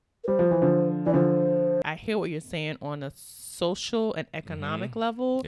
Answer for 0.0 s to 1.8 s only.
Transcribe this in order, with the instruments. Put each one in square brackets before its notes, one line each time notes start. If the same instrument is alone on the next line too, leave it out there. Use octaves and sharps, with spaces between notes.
[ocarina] A#4
[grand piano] G3 [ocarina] C5
[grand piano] F3
E3
D3 F3
[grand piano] E3 [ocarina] D5
[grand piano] D3 F3 [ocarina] C5